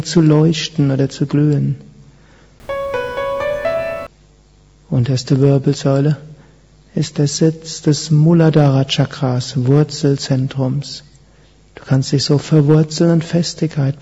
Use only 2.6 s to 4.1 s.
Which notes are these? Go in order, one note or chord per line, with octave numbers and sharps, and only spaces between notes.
C#5
B4
C#5
D5
E5